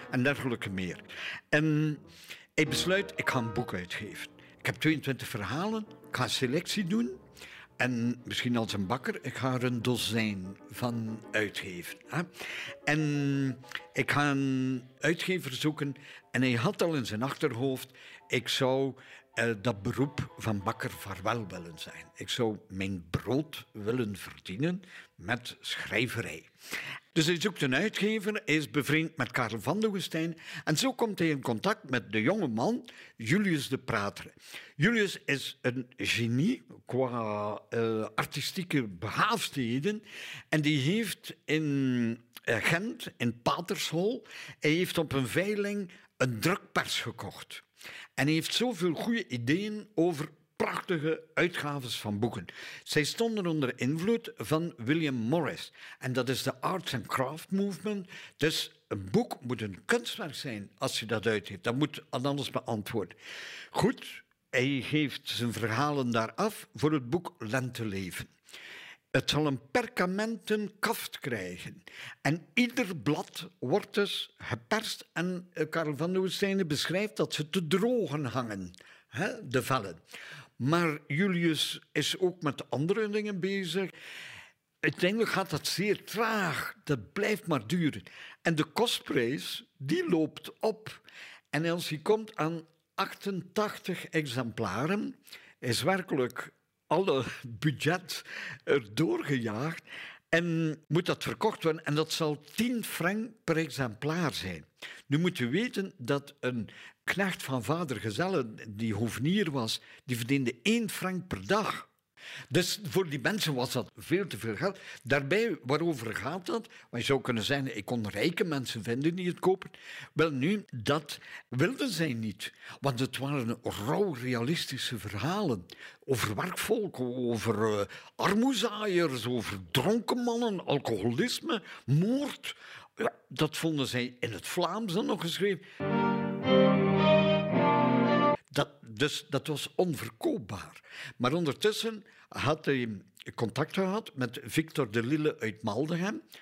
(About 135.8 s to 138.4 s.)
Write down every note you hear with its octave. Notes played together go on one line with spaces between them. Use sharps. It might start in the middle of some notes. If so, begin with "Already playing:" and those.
Already playing: G2 D3 G3 D4
A#3 A#4
G2 D#3 G3 C4 C5
D#4 D#5
C3 F3 A#3 D4
D4 D5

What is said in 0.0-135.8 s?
En dergelijke meer. En hij besluit, ik ga een boek uitgeven. Ik heb 22 verhalen, ik ga een selectie doen. En misschien als een bakker, ik ga er een dozijn van uitgeven. Hè? En ik ga een uitgever zoeken. En hij had al in zijn achterhoofd, ik zou uh, dat beroep van bakker vaarwel willen zijn. Ik zou mijn brood willen verdienen met schrijverij. Dus hij zoekt een uitgever, hij is bevriend met Karel van Loevestein en zo komt hij in contact met de jonge man Julius de Prater. Julius is een genie qua uh, artistieke behaafdheden en die heeft in eh, Gent, in Patershol, hij heeft op een veiling een drukpers gekocht. En hij heeft zoveel goede ideeën over prachtige uitgaves van boeken. Zij stonden onder invloed van William Morris. En dat is de Arts and Craft Movement. Dus een boek moet een kunstwerk zijn als je dat uitgeeft. Dat moet anders beantwoord. Goed, hij geeft zijn verhalen daar af voor het boek Lenteleven. Het zal een perkamenten kaft krijgen. En ieder blad wordt dus geperst. En eh, Karel van Oostijnen beschrijft dat ze te drogen hangen, hè, de vellen. Maar Julius is ook met andere dingen bezig. Uiteindelijk gaat dat zeer traag. Dat blijft maar duren. En de kostprijs, die loopt op. En als hij komt aan 88 exemplaren, is werkelijk alle budget erdoor gejaagd. En moet dat verkocht worden en dat zal 10 frank per exemplaar zijn. Nu moet je weten dat een knecht van vader Gezelle, die hovenier was, die verdiende 1 frank per dag. Dus voor die mensen was dat veel te veel geld. Daarbij, waarover gaat dat? Want je zou kunnen zeggen, ik kon rijke mensen vinden die het kopen. Wel nu, dat wilden zij niet. Want het waren rauw realistische verhalen. Over werkvolk, over uh, armoezaaiers, over dronken mannen, alcoholisme, moord. Dat vonden zij in het Vlaams dan nog geschreven.